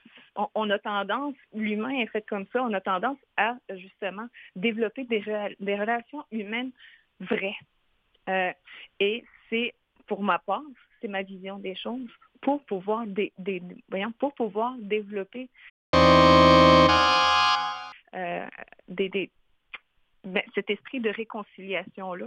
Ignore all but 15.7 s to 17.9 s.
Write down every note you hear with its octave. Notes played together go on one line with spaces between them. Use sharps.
E2 C4 D#4 C5 D5 C#6
F#5 G#5 C6 D6 D#6 F6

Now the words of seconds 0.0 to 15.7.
on, a tendance, l'humain est fait comme ça, on a tendance à justement développer des, des relations humaines vraies. Et c'est, pour ma part, c'est ma vision des choses pour pouvoir pour pouvoir développer